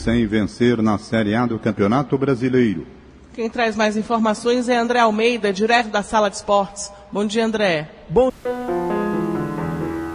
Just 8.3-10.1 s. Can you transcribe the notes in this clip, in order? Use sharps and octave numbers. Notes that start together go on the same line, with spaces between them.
B3
F3
G#3
E3
D3
E2
E3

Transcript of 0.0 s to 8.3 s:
sem vencer na Série A do Campeonato Brasileiro. Quem traz mais informações é André Almeida, direto da Sala de Esportes. Bom dia, André. Bom